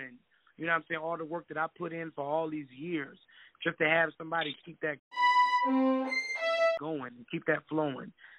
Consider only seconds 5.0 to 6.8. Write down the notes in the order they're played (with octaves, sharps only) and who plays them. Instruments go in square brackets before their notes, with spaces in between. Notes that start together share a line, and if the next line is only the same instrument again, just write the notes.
[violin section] B5
C4
C7
E5